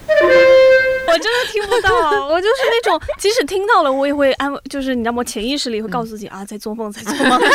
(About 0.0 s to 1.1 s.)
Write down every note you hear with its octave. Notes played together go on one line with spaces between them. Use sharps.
D#5
D5
F4
C5